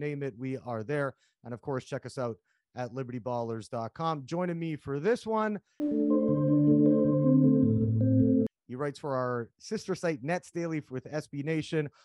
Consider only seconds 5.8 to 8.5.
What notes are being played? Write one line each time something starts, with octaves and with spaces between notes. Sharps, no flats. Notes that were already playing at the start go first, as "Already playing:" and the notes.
Already playing: D4
A3
C5
D3
D4
A3
C5
D3
C4
A3
A2
A2
C4
A3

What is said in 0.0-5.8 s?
name it, we are there. And of course, check us out at libertyballers.com. Joining me for this one,